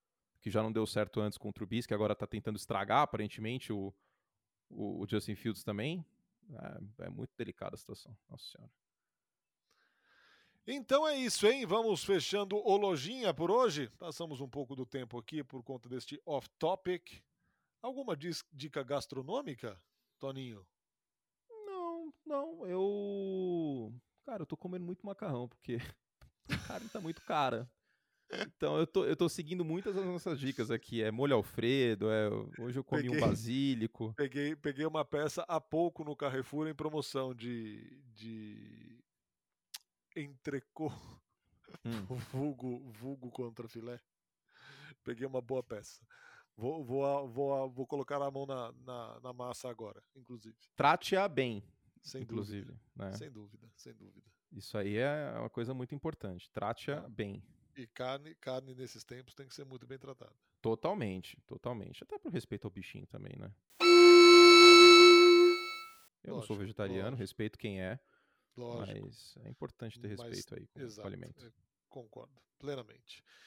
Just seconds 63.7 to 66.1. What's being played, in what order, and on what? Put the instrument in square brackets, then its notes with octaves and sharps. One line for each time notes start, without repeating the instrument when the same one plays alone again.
[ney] F4 [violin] E6 C#7